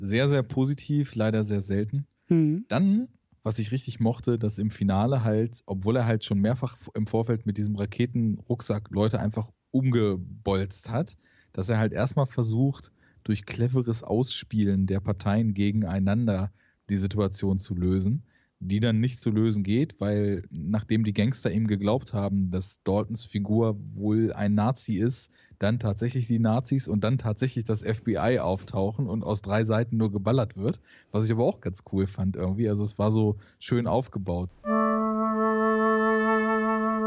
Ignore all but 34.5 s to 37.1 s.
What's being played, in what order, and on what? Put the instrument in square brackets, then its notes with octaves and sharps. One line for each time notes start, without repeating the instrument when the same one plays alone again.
[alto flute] A3 [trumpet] D5
[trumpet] A4